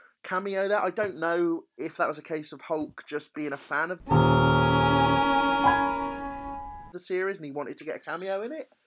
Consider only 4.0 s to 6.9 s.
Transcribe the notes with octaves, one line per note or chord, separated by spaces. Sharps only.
D#1 C#4 A#4
G#5 B5 G#6